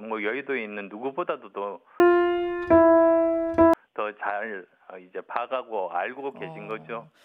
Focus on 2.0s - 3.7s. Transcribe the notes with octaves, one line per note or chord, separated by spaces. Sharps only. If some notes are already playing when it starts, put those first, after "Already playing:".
Already playing: F4
E4
E4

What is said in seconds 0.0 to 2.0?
뭐 여의도에 있는 누구보다도 더